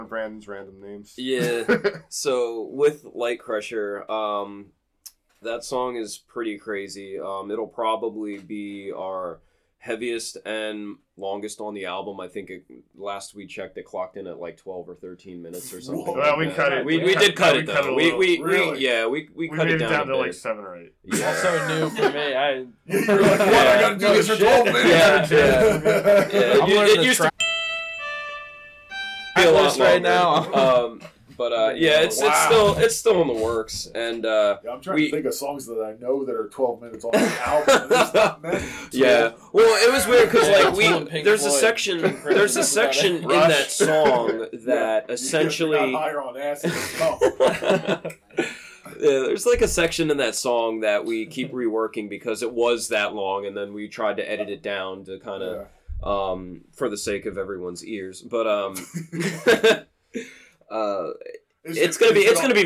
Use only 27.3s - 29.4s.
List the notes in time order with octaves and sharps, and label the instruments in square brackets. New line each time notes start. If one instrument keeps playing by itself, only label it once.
[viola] E5 [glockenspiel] E7 G7
[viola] D5
G5